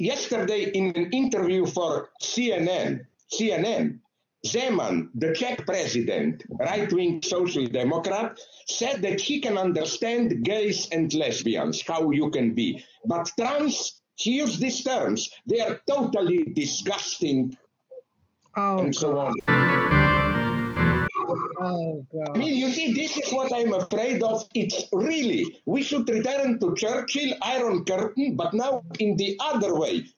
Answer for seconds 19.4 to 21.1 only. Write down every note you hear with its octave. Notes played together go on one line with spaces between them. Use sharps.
C3 F3 A3 D4 A4 B4
B4 C#5
D2 D3 G3 C5 D5
A#2 F3 A#3
E2 B2 F#3 A3 C5 D5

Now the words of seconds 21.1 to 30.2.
Oh, God. I mean, you see, this is what I'm afraid of. It's really, we should return to Churchill, Iron Curtain, but now in the other way.